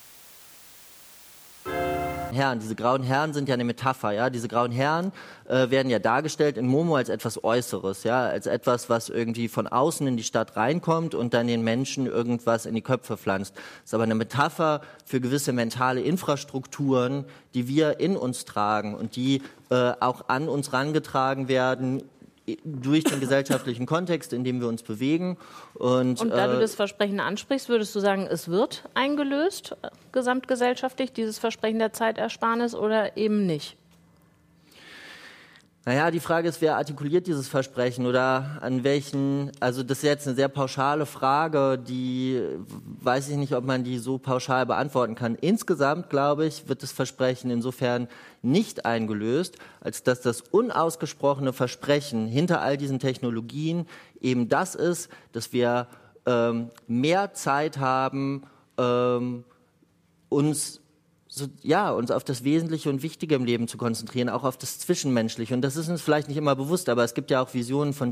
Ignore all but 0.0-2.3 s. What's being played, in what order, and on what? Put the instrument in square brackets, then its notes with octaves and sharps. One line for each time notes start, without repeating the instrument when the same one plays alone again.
[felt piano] F1 D2 [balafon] F#4 A4 [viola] C5 F5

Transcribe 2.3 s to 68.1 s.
Herren. Diese grauen Herren sind ja eine Metapher, ja. Diese grauen Herren äh, werden ja dargestellt in Momo als etwas Äußeres, ja, als etwas, was irgendwie von außen in die Stadt reinkommt und dann den Menschen irgendwas in die Köpfe pflanzt. Das ist aber eine Metapher für gewisse mentale Infrastrukturen, die wir in uns tragen und die äh, auch an uns rangetragen werden durch den gesellschaftlichen Kontext, in dem wir uns bewegen. Und, und da äh, du das Versprechen ansprichst, würdest du sagen, es wird eingelöst, äh, gesamtgesellschaftlich, dieses Versprechen der Zeitersparnis oder eben nicht? Naja, die Frage ist, wer artikuliert dieses Versprechen oder an welchen, also das ist jetzt eine sehr pauschale Frage, die weiß ich nicht, ob man die so pauschal beantworten kann. Insgesamt, glaube ich, wird das Versprechen insofern nicht eingelöst, als dass das unausgesprochene Versprechen hinter all diesen Technologien eben das ist, dass wir ähm, mehr Zeit haben, ähm, uns so, ja, uns auf das Wesentliche und Wichtige im Leben zu konzentrieren, auch auf das Zwischenmenschliche. Und das ist uns vielleicht nicht immer bewusst, aber es gibt ja auch Visionen von